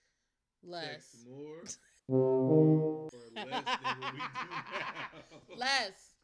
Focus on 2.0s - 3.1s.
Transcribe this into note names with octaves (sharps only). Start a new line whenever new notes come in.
C3
D#3